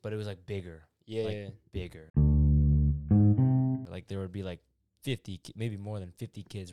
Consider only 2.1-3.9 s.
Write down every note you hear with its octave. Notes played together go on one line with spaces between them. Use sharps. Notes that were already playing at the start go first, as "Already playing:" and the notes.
D2
G#2
C3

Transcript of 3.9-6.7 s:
Like there would be like fifty, maybe more than fifty kids